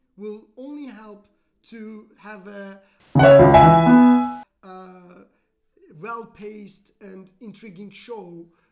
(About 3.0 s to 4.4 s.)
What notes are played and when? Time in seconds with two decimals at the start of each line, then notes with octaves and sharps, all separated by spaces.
3.15 C#3 F#5
3.23 C#5 E5
3.39 C#2
3.54 E5 G#5
3.63 E3
3.86 B3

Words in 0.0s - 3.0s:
will only help to have a